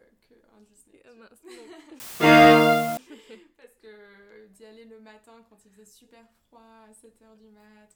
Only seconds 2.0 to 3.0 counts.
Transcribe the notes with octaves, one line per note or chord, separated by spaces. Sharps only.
D#3 A#3 D#4 F5